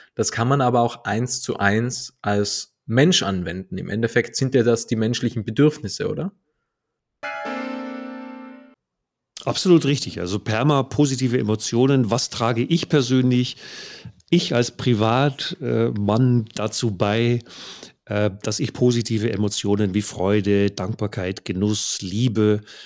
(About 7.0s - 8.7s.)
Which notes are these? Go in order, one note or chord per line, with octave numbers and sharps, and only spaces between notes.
D5 E5 G#5 F6 F#6 C7
A#3 C4 D4 A4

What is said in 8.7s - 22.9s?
Absolut richtig. Also Perma, positive Emotionen. Was trage ich persönlich, ich als Privatmann dazu bei, äh, dass ich positive Emotionen wie Freude, Dankbarkeit, Genuss, Liebe,